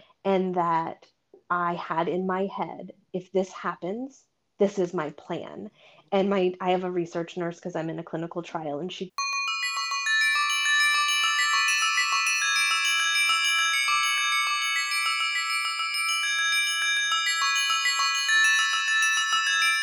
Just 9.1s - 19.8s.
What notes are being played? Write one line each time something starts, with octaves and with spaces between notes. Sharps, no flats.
C#6
C#6
E6
B6
C#6
C#6
A6
D7
D6
F#7
A6
D7
D6
F#7
E6
B6
C#6
E7
E6
B6
C#6
E7
G#6
D7
E6
F#7
G#6
D7
E6
F#7
G#6
C#7
D6
F#7
G#6
C#7
D6
F#7
B6
D7
E6
E6
B6
D7
E6
E6
D7
F#7
G#6
G#6
D7
F#7
G#6
G#6
E6
B6
C#6
F#7
E6
B6
C#6
F#7
A6
E7
E6
E6
A6
E7
E6
E6
G#6
D7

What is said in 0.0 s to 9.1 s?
and that I had in my head if this happens, this is my plan. And my I have a research nurse because I'm in a clinical trial and she